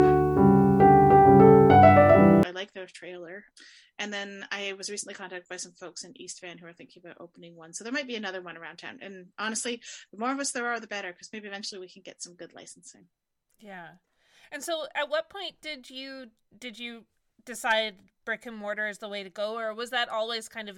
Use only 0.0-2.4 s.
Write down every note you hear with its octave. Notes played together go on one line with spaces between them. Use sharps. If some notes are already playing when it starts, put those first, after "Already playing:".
Already playing: D2 F#4
C#3 G3
D2 G4
G4
C#3 G3
A4
G2 F#5
E5
D5
E5
E3 G3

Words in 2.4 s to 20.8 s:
I like their trailer. And then I was recently contacted by some folks in East Van who are thinking about opening one. So there might be another one around town. And honestly, the more of us there are, the better, because maybe eventually we can get some good licensing. Yeah. And so at what point did you did you decide brick and mortar is the way to go, or was that always kind of